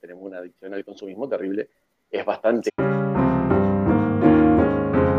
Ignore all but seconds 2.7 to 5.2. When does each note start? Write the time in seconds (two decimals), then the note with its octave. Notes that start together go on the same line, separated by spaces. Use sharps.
2.78 C#3 G3 C#4
3.15 C#2 C3 F3 C4
3.50 G2 G3 C4
3.86 G#2 D#3 A#3
4.21 D#2 D#3 A#3 C#4 F4
4.58 G#2 D#3 G#3 C#4
4.93 F2 C#3 G#3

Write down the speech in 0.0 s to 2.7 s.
tenemos una adicción al consumismo terrible. Es bastante